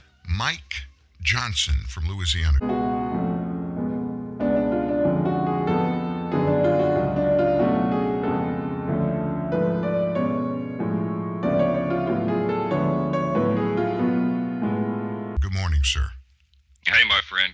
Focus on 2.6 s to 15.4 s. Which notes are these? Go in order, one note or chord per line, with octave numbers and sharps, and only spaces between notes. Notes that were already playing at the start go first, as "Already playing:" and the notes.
Already playing: C#2 B2 G#3 B3 G#4
F#4
F2 F3 A3 C#4
B2 G#3 B3
C#2 B2 G#3 B3 D4
D4
F4
D4
F2 D3 F3 G#3 C#4
F#4
G#4
F2 F3 B3 A4
F#2 D3 F#3 B3 G#4
D4
F4
F#4
C#2 C#3 F#3
D4
F4
B2 F#3 A3 C#4 F#4
G#4
F2 C#3 G#3 B3 A4
D2 D3 F3 A3 C#4
G#2 F3 A3 B4
D5
B2 G#3 C#4 C#5
A2 F3 G#3
D2 C#3 F3 B3 D5
C#5
C#5
F4
A2 F#3 B3 F4
G#4
A4
D2 D3 F3 G#3 B3 C#5
C#5
A2 F#3 B3 B4
G#4
F4
B2 F#3 B3
A2 G#3 B3